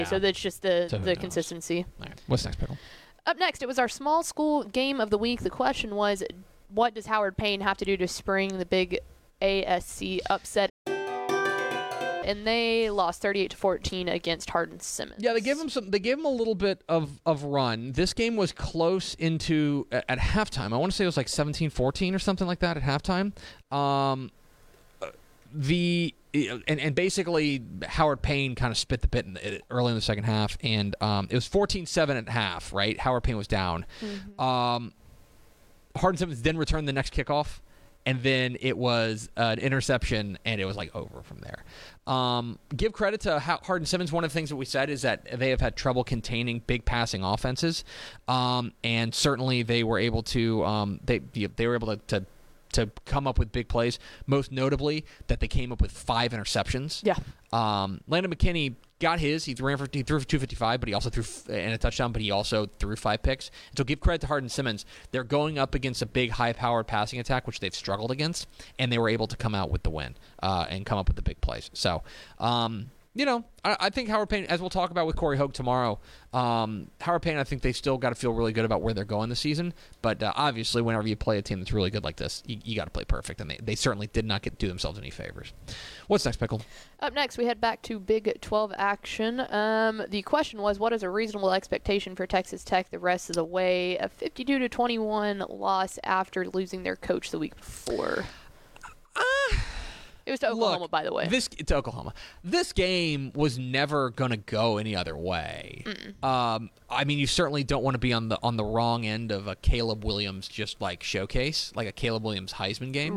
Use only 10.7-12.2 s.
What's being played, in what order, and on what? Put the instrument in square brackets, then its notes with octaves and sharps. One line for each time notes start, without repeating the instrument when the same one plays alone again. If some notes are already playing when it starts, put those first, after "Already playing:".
[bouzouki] D4 [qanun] G4
[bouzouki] B3
[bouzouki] B3 [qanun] G4
[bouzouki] B3 [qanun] D5
[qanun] C5
[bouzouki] B3 [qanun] B4
[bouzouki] F4
[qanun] C5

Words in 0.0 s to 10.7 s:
Yeah. So that's just the So the knows? consistency. Right. What's next, pickle? Up next, it was our small school game of the week. The question was, what does Howard Payne have to do to spring the big ASC upset?